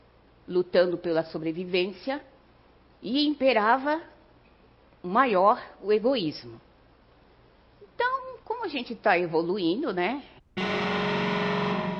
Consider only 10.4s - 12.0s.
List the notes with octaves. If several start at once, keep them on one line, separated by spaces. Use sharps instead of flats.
F#3 G#3